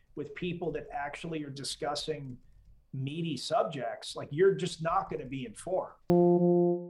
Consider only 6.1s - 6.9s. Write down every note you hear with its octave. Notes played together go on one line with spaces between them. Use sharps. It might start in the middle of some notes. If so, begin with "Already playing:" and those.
Already playing: F3
F3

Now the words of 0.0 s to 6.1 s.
with people that actually are discussing meaty subjects, like you're just not going to be informed.